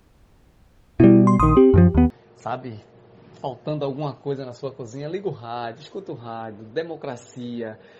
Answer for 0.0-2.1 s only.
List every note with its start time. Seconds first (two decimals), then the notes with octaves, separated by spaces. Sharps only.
1.00 B2 G3 E4
1.27 C6
1.40 A#1 D#3 C6 D#6
1.57 C4 G4
1.74 F#2 E3 F3
1.95 D#2 B3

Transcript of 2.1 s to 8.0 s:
sabe, faltando alguma coisa na sua cozinha, liga o rádio, escuta o rádio, democracia.